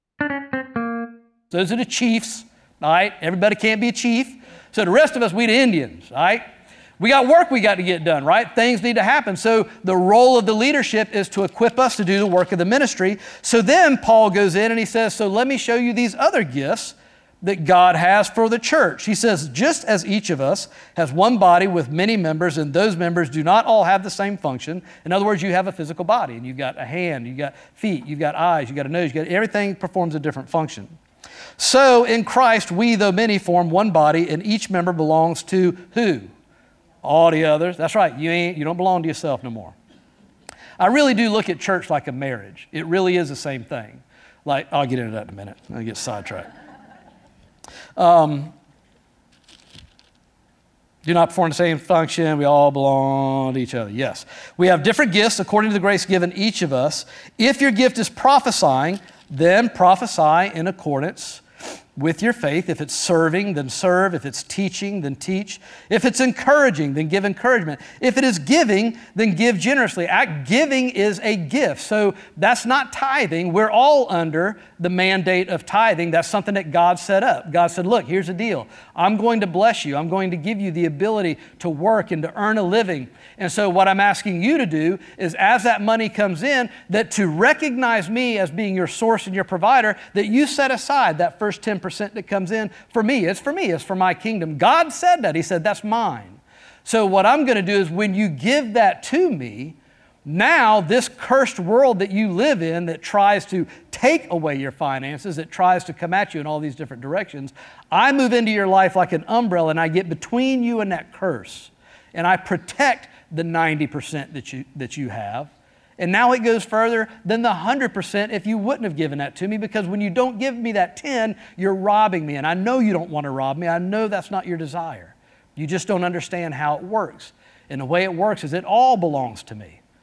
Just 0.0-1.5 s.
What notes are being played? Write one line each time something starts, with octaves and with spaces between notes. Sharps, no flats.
D4
C#4
C4
A#3